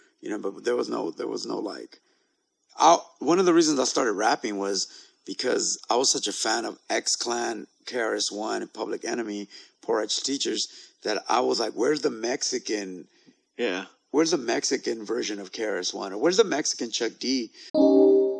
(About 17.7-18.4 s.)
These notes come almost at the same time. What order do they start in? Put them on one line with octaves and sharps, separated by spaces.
D#4 C#4 G4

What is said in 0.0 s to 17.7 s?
You know, but there was no there was no like. I, one of the reasons I started rapping was because I was such a fan of X Clan, KRS One, and Public Enemy, Poor Edge Teachers that I was like, "Where's the Mexican?" Yeah. Where's the Mexican version of KRS One or where's the Mexican Chuck D?